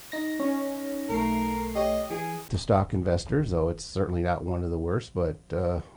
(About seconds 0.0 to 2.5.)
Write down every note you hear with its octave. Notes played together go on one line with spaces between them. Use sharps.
D#4 A#6
C#4
B1 A3 A#4 C7
G4 C#5 D#5
E3 G#4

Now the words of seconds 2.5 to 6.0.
to stock investors, though it's certainly not one of the worst. But uh,